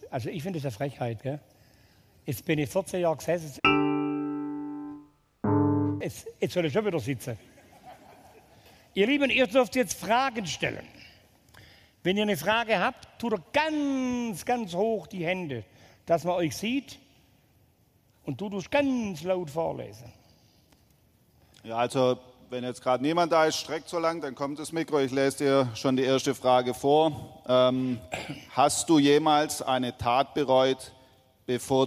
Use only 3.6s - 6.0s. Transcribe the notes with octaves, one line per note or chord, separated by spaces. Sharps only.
D3 G4 E6 D7 E7 F7
G#2 D3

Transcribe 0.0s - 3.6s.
also ich finde das eine Frechheit. Gell? Jetzt bin ich 14 Jahre gesessen,